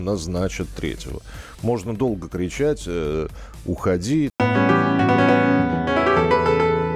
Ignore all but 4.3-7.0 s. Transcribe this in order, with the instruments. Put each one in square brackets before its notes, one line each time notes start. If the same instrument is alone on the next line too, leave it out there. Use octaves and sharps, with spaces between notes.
[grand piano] A2 [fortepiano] B3
[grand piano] G3 [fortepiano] C#4
[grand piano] E3 [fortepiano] G4
[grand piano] C#4
[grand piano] A2 [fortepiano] F#4
[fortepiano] B3
[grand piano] G3 [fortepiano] C#4
[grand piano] E3 [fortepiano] B3
[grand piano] C#4
E2
E3
[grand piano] C#3 [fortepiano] C#4
[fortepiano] E4
[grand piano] B3
[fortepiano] G4
[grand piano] E2 [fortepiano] A4
[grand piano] E3 [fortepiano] B4
[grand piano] C#3 [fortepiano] A4
[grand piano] B3 [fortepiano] A4